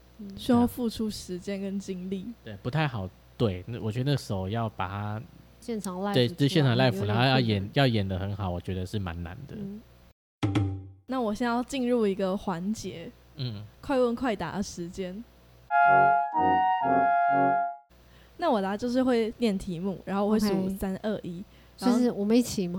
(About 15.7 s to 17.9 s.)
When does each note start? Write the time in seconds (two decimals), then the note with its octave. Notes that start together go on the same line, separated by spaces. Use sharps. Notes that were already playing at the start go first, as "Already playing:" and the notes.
Already playing: F5 G#5
15.86 F#2 C#3 F#3
16.34 F#2 F3 A#3 D#4 F#5 A#5
16.82 F2 C3 F#3 A#3 C#4 F5 G#5
17.30 C#3 F#3 A#3 C#4